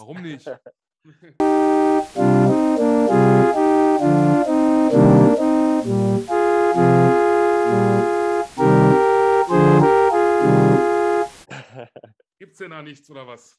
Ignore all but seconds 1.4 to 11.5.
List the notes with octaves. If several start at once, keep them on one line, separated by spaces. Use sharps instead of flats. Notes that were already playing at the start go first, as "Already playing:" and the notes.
Already playing: D#4 G4
C3 G3 D4 F4
C4 D#4
A#3 D4
C3 G3 F4 G#4
D#4 G4
D3 F3 D4 F4
C4 D#4
C3 D#3 G3 A#3 D4
C4 D#4
A#2 G3
F4 G#4
C3 F3 F4 G#4
A#2 G3
C3 D#3 G3 G4 A#4
D3 F3 G#4 C5
G4 A#4
F4 G#4
C3 D#3 G3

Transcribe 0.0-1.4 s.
Warum nicht?